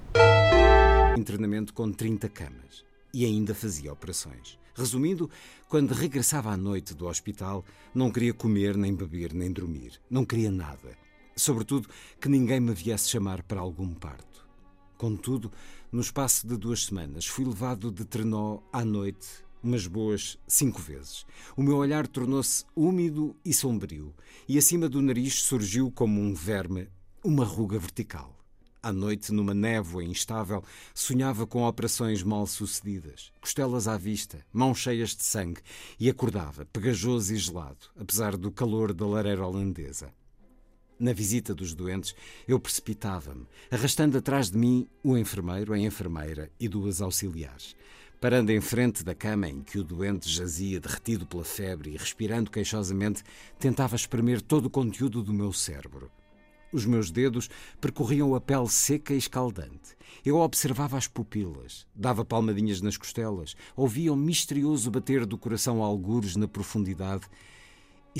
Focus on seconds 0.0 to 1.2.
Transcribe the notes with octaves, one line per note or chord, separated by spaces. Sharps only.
G#2 A#4 E5 A5
A#1 F4 G4 A4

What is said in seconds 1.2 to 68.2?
internamento com 30 camas. E ainda fazia operações. Resumindo, quando regressava à noite do hospital, não queria comer, nem beber, nem dormir. Não queria nada. Sobretudo que ninguém me viesse chamar para algum parto. Contudo, no espaço de duas semanas, fui levado de trenó à noite umas boas cinco vezes. O meu olhar tornou-se úmido e sombrio, e acima do nariz surgiu como um verme uma ruga vertical. À noite, numa névoa instável, sonhava com operações mal sucedidas, costelas à vista, mãos cheias de sangue, e acordava, pegajoso e gelado, apesar do calor da lareira holandesa. Na visita dos doentes, eu precipitava-me, arrastando atrás de mim o enfermeiro, a enfermeira e duas auxiliares. Parando em frente da cama em que o doente jazia derretido pela febre e respirando queixosamente, tentava espremer todo o conteúdo do meu cérebro. Os meus dedos percorriam a pele seca e escaldante. Eu observava as pupilas, dava palmadinhas nas costelas, ouvia o misterioso bater do coração algures na profundidade e